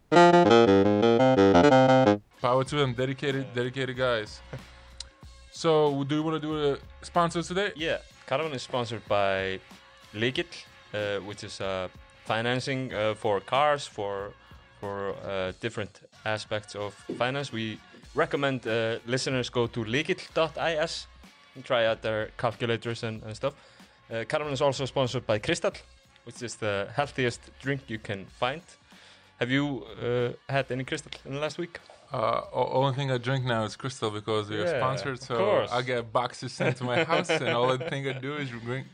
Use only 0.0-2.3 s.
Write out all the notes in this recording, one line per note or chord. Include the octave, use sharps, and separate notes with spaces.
D#3
F3
F3
G#2
A#2
G2
G#2
A#2
C3
G2
F2
D3
C3
C3
G#2